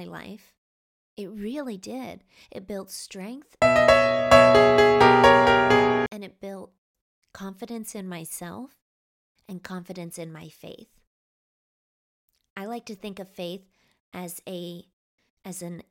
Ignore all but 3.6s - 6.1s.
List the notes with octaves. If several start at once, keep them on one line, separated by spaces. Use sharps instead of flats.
B2 E5
D#5
C#5 E5
B2 C#5 E5
G#4
G#4
B2 G4 A#4
A#4 C#5
G4 A#4
B2 G#4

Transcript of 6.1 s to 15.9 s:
and it built confidence in myself and confidence in my faith. I like to think of faith as a as an